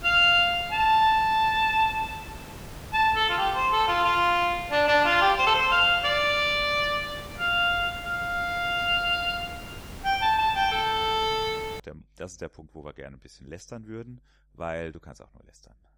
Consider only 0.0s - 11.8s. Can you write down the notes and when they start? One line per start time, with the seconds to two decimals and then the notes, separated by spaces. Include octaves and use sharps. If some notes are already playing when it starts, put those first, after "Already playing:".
0.04 F5
0.71 A5
2.94 A5
3.15 A4
3.29 F4
3.37 G4
3.55 C5
3.72 A4
3.88 F4
4.04 F4
4.71 D4
4.88 D4
5.04 F4
5.21 G4
5.38 C5
5.46 A4
5.54 C5
5.71 F5
6.05 D5
7.38 F5
8.05 F5
10.05 G5
10.22 A5
10.38 A5
10.55 G5
10.71 A4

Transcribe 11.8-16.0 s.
der das ist der Punkt, wo wir gerne ein bisschen lästern würden, weil du kannst auch nur lästern